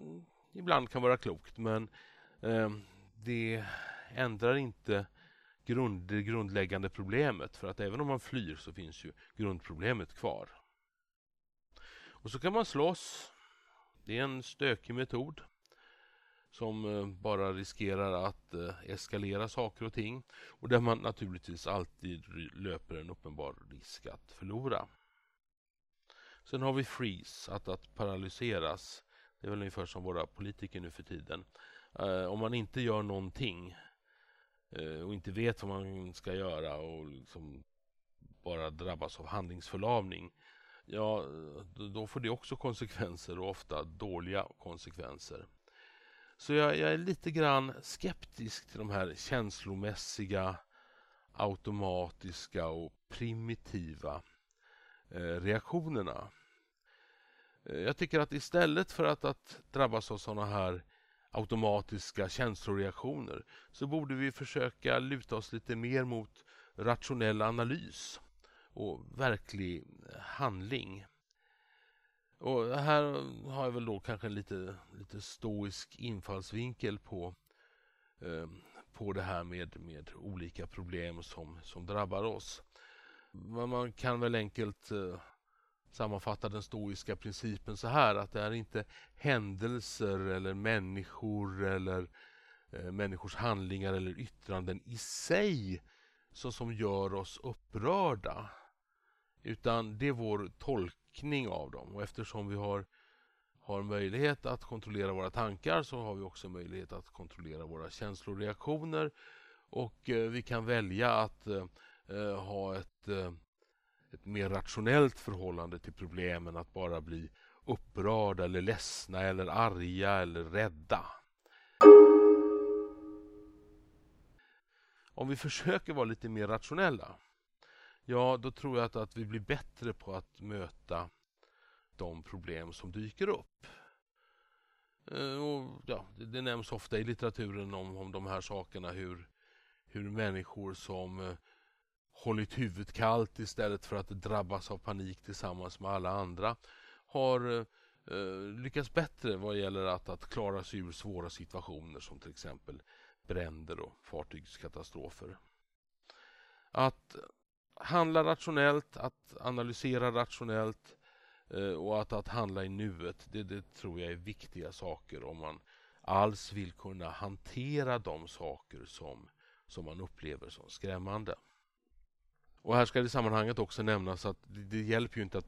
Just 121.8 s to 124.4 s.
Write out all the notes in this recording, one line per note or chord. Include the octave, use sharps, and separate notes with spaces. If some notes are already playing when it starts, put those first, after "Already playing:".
D4 D#4 G#4 C#5 A#5 D#6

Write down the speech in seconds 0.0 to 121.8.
ibland kan vara klokt men det ändrar inte grund, det grundläggande problemet. För att även om man flyr så finns ju grundproblemet kvar. Och så kan man slåss. Det är en stökig metod som eh, bara riskerar att eh, eskalera saker och ting och där man naturligtvis alltid löper en uppenbar risk att förlora. Sen har vi freeze, att, att paralyseras. Det är väl ungefär som våra politiker nu för tiden. Eh, om man inte gör någonting Eh, och inte vet vad man ska göra och liksom bara drabbas av handlingsförlamning ja, då får det också konsekvenser och ofta dåliga konsekvenser. Så jag, jag, är lite grann skeptisk till de här känslomässiga, automatiska och primitiva eh, reaktionerna. Eh, jag tycker att istället för att, att drabbas av sådana här automatiska känsloreaktioner så borde vi försöka luta oss lite mer mot rationell analys och verklig handling. Och här har jag väl då kanske en lite, lite stoisk infallsvinkel på, eh, på det här med, med olika problem som, som drabbar oss. Men man kan väl enkelt eh, sammanfatta den stoiska principen så här att det är inte händelser eller människor eller eh, människors handlingar eller yttranden i sig så som gör oss upprörda utan det är vår tolkning av dem. Och eftersom vi har, har möjlighet att kontrollera våra tankar så har vi också möjlighet att kontrollera våra känsloreaktioner. Och eh, vi kan välja att eh, eh ha ett eh, ett mer rationellt förhållande till problemen. Att bara bli upprörda eller ledsna eller arga eller rädda.